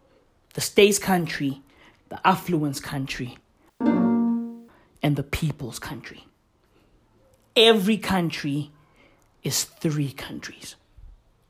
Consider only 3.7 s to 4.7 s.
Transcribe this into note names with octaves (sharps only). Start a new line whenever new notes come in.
A#3
D4
F#3
A#3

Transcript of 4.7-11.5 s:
and the people's country. Every country is three countries.